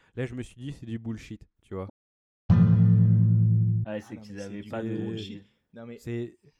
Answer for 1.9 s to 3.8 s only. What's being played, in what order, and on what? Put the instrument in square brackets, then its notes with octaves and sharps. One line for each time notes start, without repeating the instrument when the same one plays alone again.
[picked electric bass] A2 E3 F3 A3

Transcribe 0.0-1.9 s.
Là je me suis dit c'est du bullshit, tu vois.